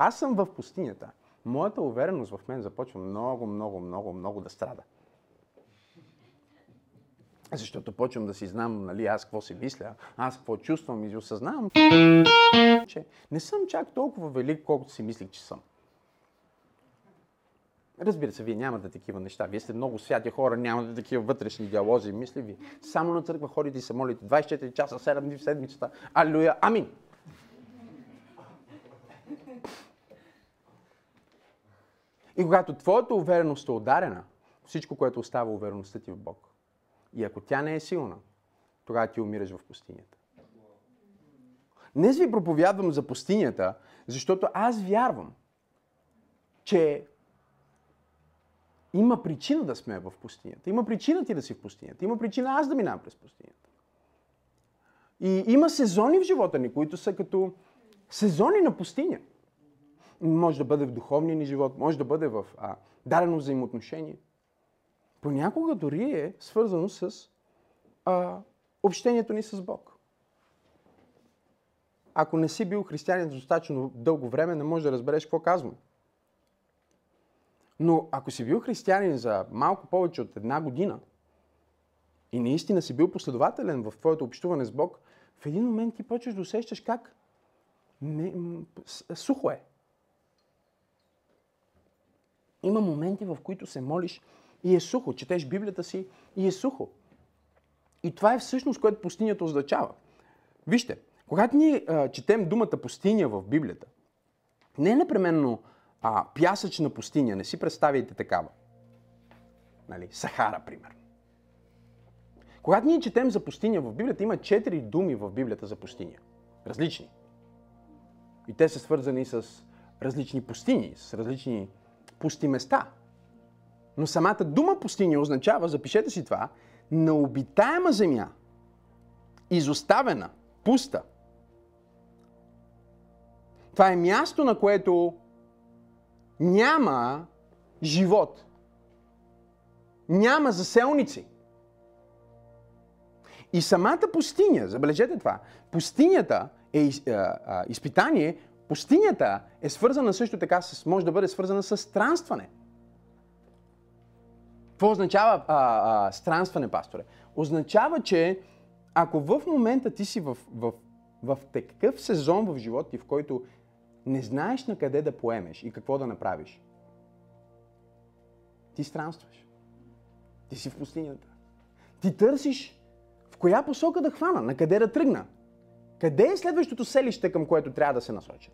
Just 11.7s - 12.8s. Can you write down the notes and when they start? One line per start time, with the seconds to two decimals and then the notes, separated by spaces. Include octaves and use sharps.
11.76 D#4
11.91 E3
12.26 A#4
12.53 A#3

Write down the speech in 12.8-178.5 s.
че не съм чак толкова велик, колкото си мислих, че съм. Разбира се, вие нямате такива неща. Вие сте много святи хора, нямате такива вътрешни диалози, мисли ви. Само на църква ходите и се молите 24 часа, 7 дни в седмицата. Алилуя, амин! И когато твоята увереност е ударена, всичко, което остава увереността ти в Бог. И ако тя не е силна, тогава ти умираш в пустинята. Днес ви проповядвам за пустинята, защото аз вярвам, че има причина да сме в пустинята. Има причина ти да си в пустинята. Има причина аз да минавам през пустинята. И има сезони в живота ни, които са като сезони на пустиня. Може да бъде в духовния ни живот, може да бъде в а, дадено взаимоотношение. Понякога дори е свързано с а, общението ни с Бог. Ако не си бил християнин достатъчно дълго време, не можеш да разбереш какво казвам. Но ако си бил християнин за малко повече от една година и наистина си бил последователен в твоето общуване с Бог, в един момент ти почваш да усещаш как не, сухо е. Има моменти, в които се молиш и е сухо. Четеш Библията си и е сухо. И това е всъщност, което пустинята означава. Вижте, когато ние а, четем думата пустиня в Библията, не е непременно а, пясъчна пустиня, не си представяйте такава. Нали, Сахара, примерно. Когато ние четем за пустиня в Библията, има четири думи в Библията за пустиня. Различни. И те са свързани с различни пустини, с различни пусти места. Но самата дума пустиня означава, запишете си това, на обитаема земя, изоставена, пуста. Това е място, на което няма живот. Няма заселници. И самата пустиня, забележете това, пустинята е а, изпитание, пустинята е свързана също така, с, може да бъде свързана с странстване. Какво означава а, а, странстване, пасторе? Означава, че ако в момента ти си в, в, в такъв сезон в живота ти, в който не знаеш на къде да поемеш и какво да направиш, ти странстваш. Ти си в пустинята. Ти търсиш в коя посока да хвана, на къде да тръгна. Къде е следващото селище, към което трябва да се насоча?